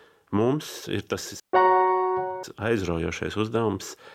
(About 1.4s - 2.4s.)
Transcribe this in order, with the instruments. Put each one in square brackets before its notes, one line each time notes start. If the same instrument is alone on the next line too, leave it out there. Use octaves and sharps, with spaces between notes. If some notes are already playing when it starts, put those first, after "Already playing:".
[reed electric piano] F#4 C#5 F#5 A#5 C#6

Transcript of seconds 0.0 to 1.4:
Mums ir tas